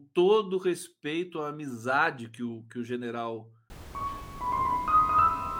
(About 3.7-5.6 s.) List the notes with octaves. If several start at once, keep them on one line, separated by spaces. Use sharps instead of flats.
C#6
B5
C6
B5
D#6
D#6
E6